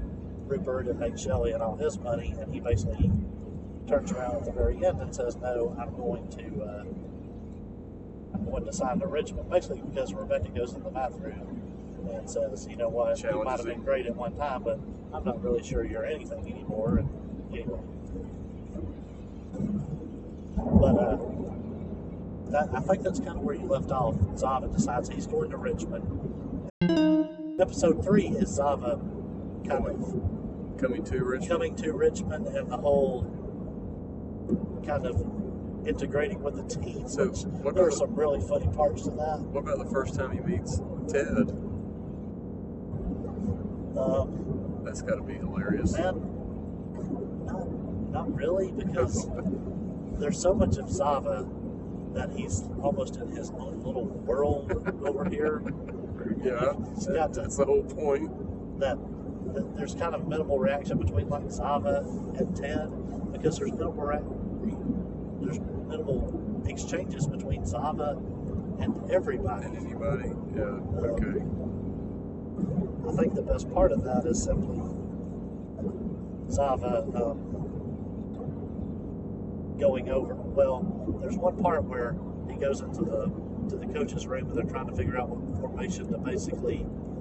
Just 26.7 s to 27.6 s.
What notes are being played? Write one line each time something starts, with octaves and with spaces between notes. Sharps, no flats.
F3
E4
D#4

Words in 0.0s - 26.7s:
Rupert and Hank Shelley and all his money, and he basically turns around at the very end and says, "No, I'm going to uh, I'm going to to Richmond." Basically, because Rebecca goes in the bathroom and says, "You know what? You might have been great at one time, but I'm not really sure you're anything anymore." And anyway. But uh, that, I think that's kind of where you left off. Zava decides he's going to Richmond.